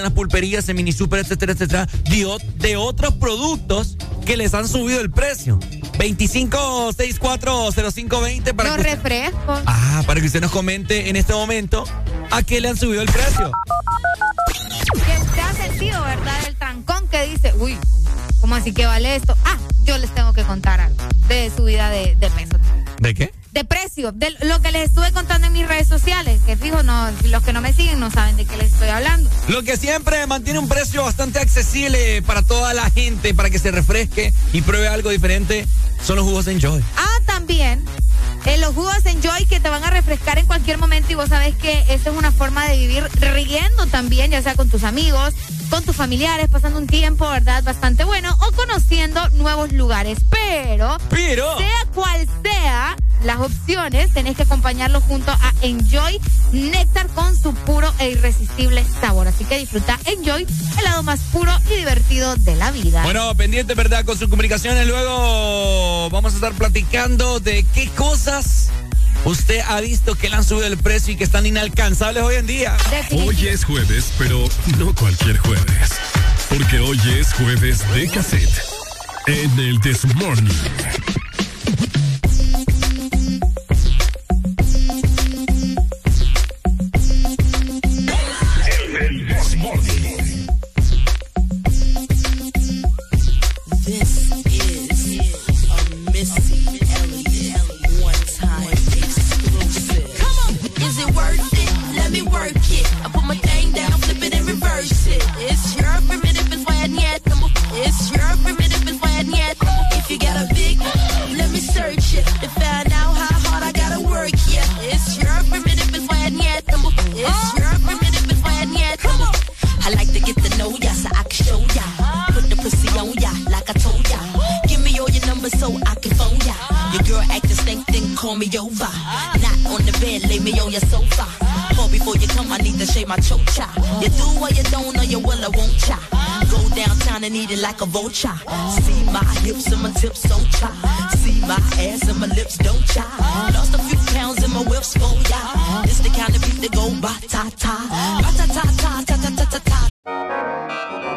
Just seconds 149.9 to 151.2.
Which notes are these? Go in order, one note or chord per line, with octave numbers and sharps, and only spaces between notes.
F#2 A#4 D#5 F#5
A#3 C4 C#4 D#4 B4 C#5
D#3 A#3
E5 G5 D6 D#6 F6 F#6
F#2 G3 D#6
D#2 D3 F#3 C4 D6 F#6